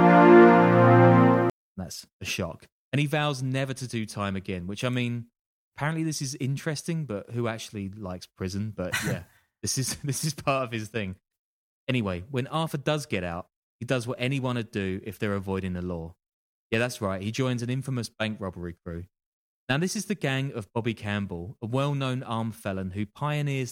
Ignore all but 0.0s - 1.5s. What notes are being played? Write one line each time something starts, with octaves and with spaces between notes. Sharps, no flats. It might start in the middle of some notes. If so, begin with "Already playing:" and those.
Already playing: F3 A#3 D4 F4
A#2 F3 C4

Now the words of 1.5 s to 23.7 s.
That's a shock. And he vows never to do time again, which I mean, apparently this is interesting, but who actually likes prison? But yeah, this is this is part of his thing. Anyway, when Arthur does get out, he does what anyone would do if they're avoiding the law. Yeah, that's right. He joins an infamous bank robbery crew. Now, this is the gang of Bobby Campbell, a well known armed felon who pioneers